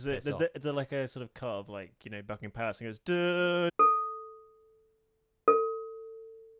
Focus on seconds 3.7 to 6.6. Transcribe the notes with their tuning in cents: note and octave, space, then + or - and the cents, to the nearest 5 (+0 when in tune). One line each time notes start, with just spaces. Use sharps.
A4 +0
A4 +30